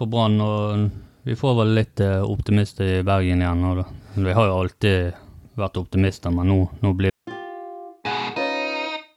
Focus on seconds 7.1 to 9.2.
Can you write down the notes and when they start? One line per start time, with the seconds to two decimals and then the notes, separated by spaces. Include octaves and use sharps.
7.27 F4 G4
8.05 G#2 B2 G#4 F#5
8.36 C#4 D#4 F4 B4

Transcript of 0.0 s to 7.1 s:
for Brann, og vi får vel litt eh, optimister i Bergen igjen. Og da. vi har jo alltid vært optimister, men nå, nå blir